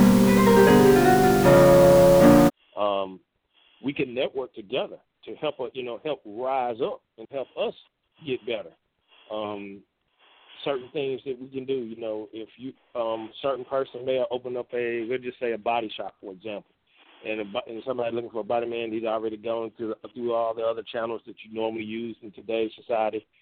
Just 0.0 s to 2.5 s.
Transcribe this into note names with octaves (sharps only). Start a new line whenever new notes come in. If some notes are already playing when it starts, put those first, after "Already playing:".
Already playing: B2 G3 A#3 D4 C5
B4
C5
A#4
G4
D3 G3 B3 G#4
G4
F4
F#4
F4
F2 C#3 F3
D3 F3 A#3 D4 E4
D#4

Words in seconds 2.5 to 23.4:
Um, we can network together to help uh, you know help rise up and help us get better. Um, certain things that we can do. You know, if you um, certain person may open up a let's just say a body shop, for example and, a, and somebody looking for a body man, he's already going through through all the other channels that you normally use in today's society.